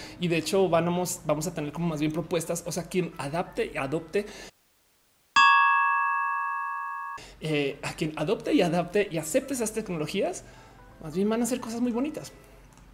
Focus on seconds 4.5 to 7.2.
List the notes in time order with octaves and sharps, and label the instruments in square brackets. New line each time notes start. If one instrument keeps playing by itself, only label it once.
[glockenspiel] A#5 C#6 D6 G#6 E7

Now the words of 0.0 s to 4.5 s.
Y de hecho, vamos, vamos a tener como más bien propuestas. O sea, quien adapte y adopte,